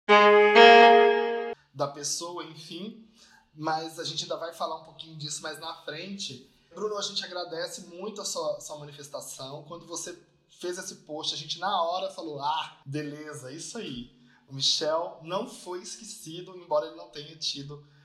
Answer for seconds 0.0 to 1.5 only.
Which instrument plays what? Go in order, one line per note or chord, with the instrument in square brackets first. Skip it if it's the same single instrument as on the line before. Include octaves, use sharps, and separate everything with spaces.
[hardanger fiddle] G#3 [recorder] G#4
[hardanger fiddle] A#3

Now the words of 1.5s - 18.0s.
da pessoa, enfim. Mas a gente ainda vai falar um pouquinho disso mais na frente. Bruno, a gente agradece muito a sua, sua manifestação. Quando você fez esse post, a gente na hora falou: ah, beleza, isso aí. O Michel não foi esquecido, embora ele não tenha tido